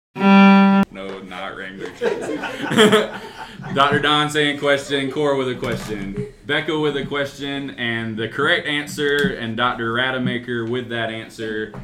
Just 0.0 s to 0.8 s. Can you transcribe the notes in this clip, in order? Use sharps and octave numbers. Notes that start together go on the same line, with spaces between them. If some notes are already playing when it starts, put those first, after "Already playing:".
G3